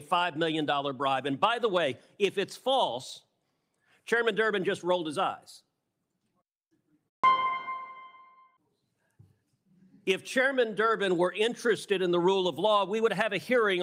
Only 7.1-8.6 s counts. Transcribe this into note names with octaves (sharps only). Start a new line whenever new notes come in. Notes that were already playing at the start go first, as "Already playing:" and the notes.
C6